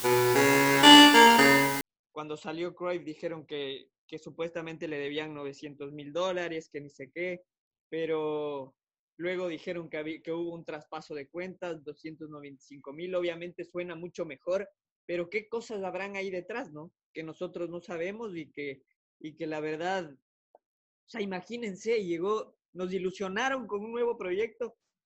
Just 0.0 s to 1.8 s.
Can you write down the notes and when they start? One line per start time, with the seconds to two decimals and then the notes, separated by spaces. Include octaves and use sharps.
0.04 B2
0.35 C#3
0.83 D4
1.14 A#3
1.38 C#3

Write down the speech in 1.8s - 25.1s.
cuando salió Cruyff dijeron que, que supuestamente le debían 900 mil dólares, que ni sé qué, pero luego dijeron que, que hubo un traspaso de cuentas, 295 mil, obviamente suena mucho mejor, pero qué cosas habrán ahí detrás, ¿no? Que nosotros no sabemos y que, y que la verdad O sea, imagínense, llegó, nos ilusionaron con un nuevo proyecto,